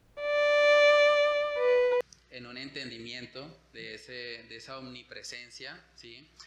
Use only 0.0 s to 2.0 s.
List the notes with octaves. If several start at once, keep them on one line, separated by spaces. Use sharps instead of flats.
D5
B4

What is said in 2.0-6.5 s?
en un entendimiento de, ese, de esa omnipresencia, ¿sí?